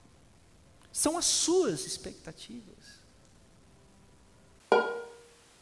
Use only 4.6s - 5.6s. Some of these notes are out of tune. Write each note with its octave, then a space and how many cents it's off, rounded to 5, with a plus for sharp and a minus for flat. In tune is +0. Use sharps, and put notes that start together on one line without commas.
A#4 +20